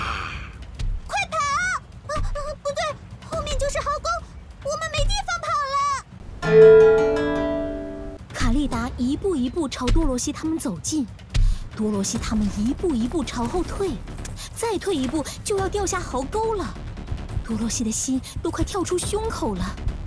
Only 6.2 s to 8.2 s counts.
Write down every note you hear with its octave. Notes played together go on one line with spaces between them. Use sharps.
E2 E3 A3 F4
E4
C#4
D4
E4
G4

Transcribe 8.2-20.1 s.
卡利达一步一步朝多罗西他们走近，多罗西他们一步一步朝后退，再退一步就要掉下壕沟了。多罗西的心都快跳出胸口了。